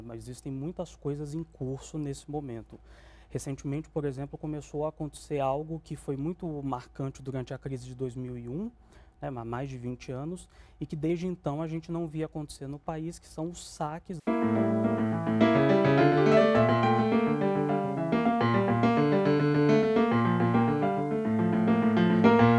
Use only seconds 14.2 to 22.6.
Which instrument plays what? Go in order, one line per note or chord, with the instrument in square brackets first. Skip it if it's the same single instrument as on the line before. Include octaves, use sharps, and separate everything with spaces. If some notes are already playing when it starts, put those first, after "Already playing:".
[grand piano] A#3 E4
A2
G3 E4
A2
A#3
A2
E3
A2
A#3 E4
C#3
G3
C#3
D3 F4
D3
G4
A3
E5
A3 D5
A#2 E5
A#2
A3 G5
A3
A#3
D3
G3
D3
G3 F5
C#3
E3 E5
A#3
A#3 F5
A#2
G3
A#2
A#3
D3
G3
D3
D3
D3
A3
A3
A#3
A#2
F3
A#2
A#3 G5
D3
G3 F5
D3
A3
A2
F3
A2
A#3
A2
F3
A2
A#3 A#4
A#2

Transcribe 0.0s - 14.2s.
mas existem muitas coisas em curso nesse momento. Recentemente, por exemplo, começou a acontecer algo que foi muito marcante durante a crise de 2001, né, há mais de 20 anos, e que desde então a gente não via acontecer no país, que são os saques